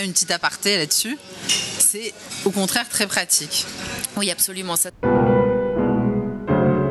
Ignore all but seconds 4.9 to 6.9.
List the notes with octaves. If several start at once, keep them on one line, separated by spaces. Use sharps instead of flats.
C#2 B2 G3 B4
A#4
B4
C2 B2 G#3
D2 C#3 F#3 C5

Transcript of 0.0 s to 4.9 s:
une petite aparté là-dessus c'est au contraire très pratique oui absolument. Ça